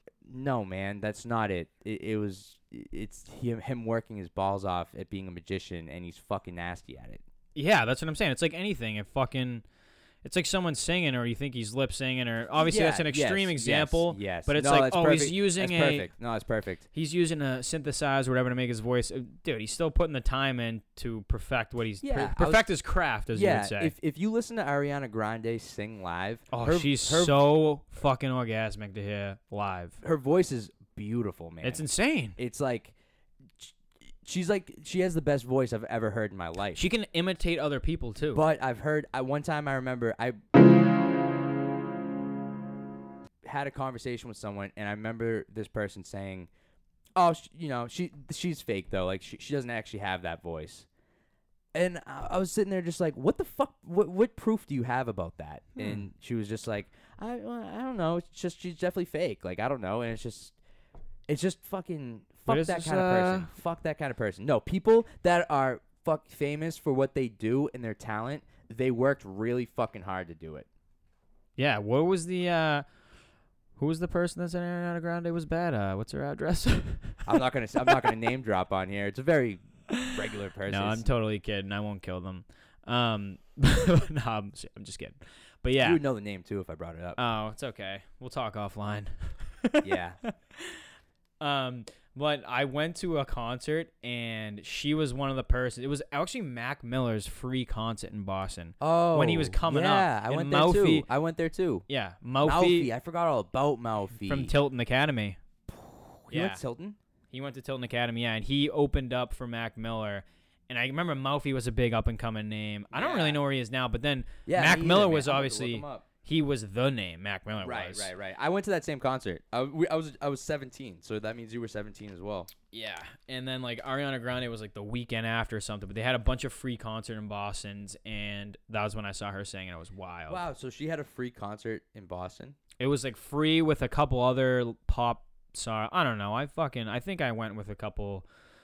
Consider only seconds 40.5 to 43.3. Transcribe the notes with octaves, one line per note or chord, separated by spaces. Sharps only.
C#3 E3 F3 G#3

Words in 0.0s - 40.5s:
no man, that's not it. It, it was it's him him working his balls off at being a magician, and he's fucking nasty at it. Yeah, that's what I'm saying. It's like anything. If fucking, it's like someone singing, or you think he's lip singing, or obviously Yeah, that's an extreme yes, example. Yes, but it's No, like, oh, perfect. he's using that's a perfect. No, it's perfect. he's using a synthesizer or whatever to make his voice. Uh, Dude, he's still putting the time in to perfect what he's Yeah, per- I was- perfect his craft, as you Yeah, would say. if if you listen to Ariana Grande sing live, oh, her, she's her, so fucking orgasmic to hear live. her voice is beautiful, man. It's insane. it's like she's like she has the best voice I've ever heard in my life. She can imitate other people too. but I've heard I one time I remember I